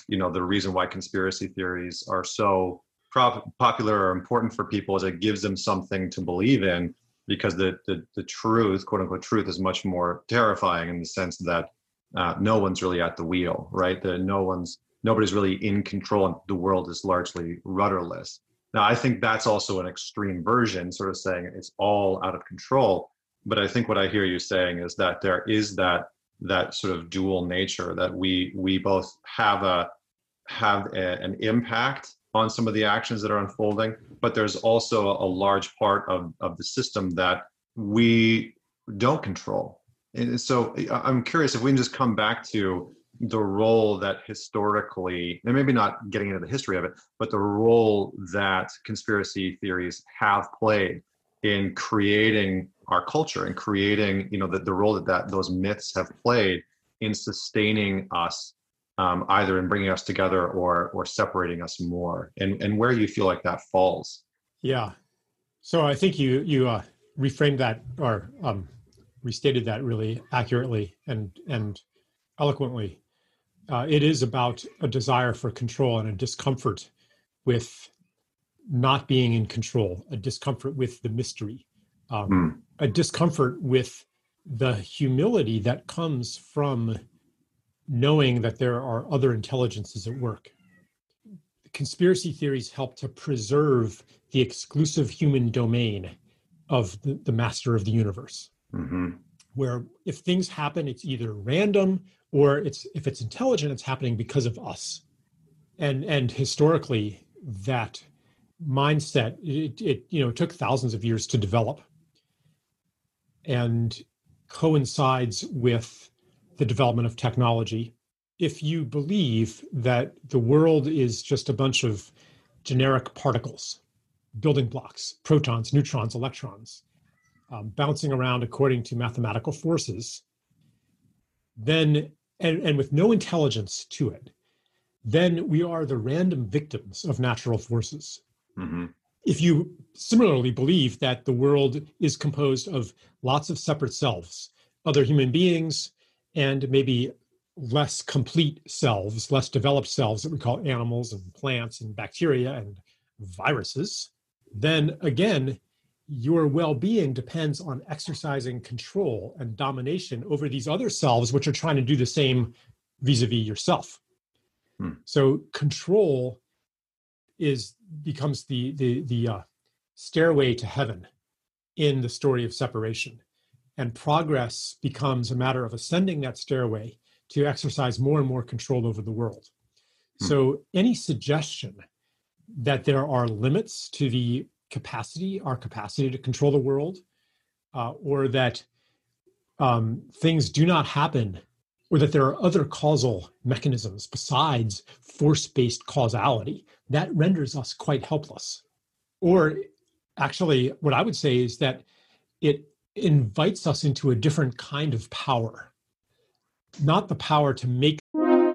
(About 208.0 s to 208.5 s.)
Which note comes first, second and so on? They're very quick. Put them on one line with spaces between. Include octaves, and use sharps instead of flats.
D#4 C4 F4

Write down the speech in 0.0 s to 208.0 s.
you know the reason why conspiracy theories are so popular or important for people is it gives them something to believe in because the, the, the truth, quote unquote, truth is much more terrifying in the sense that uh, no one's really at the wheel, right? That no one's nobody's really in control, and the world is largely rudderless. Now, I think that's also an extreme version, sort of saying it's all out of control. But I think what I hear you saying is that there is that that sort of dual nature that we we both have a have a, an impact on some of the actions that are unfolding, but there's also a large part of, of the system that we don't control. And so I'm curious if we can just come back to the role that historically, and maybe not getting into the history of it, but the role that conspiracy theories have played in creating our culture and creating, you know, the, the role that, that those myths have played in sustaining us um, either in bringing us together or or separating us more. And and where you feel like that falls. Yeah. So i think you you uh, reframed that or um, restated that really accurately and and eloquently. Uh, it is about a desire for control and a discomfort with not being in control a discomfort with the mystery um, mm. A discomfort with the humility that comes from knowing that there are other intelligences at work. Conspiracy theories help to preserve the exclusive human domain of the, the master of the universe. Mm-hmm. Where if things happen, it's either random or it's if it's intelligent, it's happening because of us. and and historically that mindset it, it you know took thousands of years to develop and coincides with the development of technology if you believe that the world is just a bunch of generic particles building blocks protons neutrons electrons um, bouncing around according to mathematical forces then and, and with no intelligence to it then we are the random victims of natural forces. Mm-hmm. If you similarly believe that the world is composed of lots of separate selves, other human beings, and maybe less complete selves, less developed selves that we call animals and plants and bacteria and viruses, then again, your well being depends on exercising control and domination over these other selves, which are trying to do the same vis a vis yourself. Hmm. So control is becomes the the the uh, stairway to heaven in the story of separation, and progress becomes a matter of ascending that stairway to exercise more and more control over the world. Hmm. So any suggestion that there are limits to the capacity, our capacity to control the world, uh, or that um, things do not happen or that there are other causal mechanisms besides force based causality, that renders us quite helpless. Or actually, what I would say is that it invites us into a different kind of power. Not the power to make